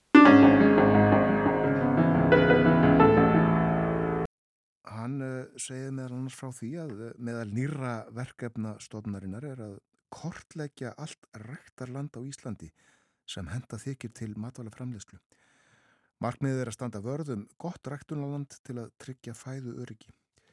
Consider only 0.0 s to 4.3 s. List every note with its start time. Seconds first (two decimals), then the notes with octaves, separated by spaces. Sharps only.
0.15 D4
0.25 G#2 C#4
0.43 G#1
0.60 G#3
0.78 G#1
0.94 G#2
1.12 G#1
1.29 G#3
1.46 G#1
1.64 C#3
1.81 B3
1.97 E3
2.14 C#2
2.32 C#3 B4
2.49 B3 B4
2.65 E3
2.83 C#2
3.00 A2 A4
3.17 A1
3.34 E3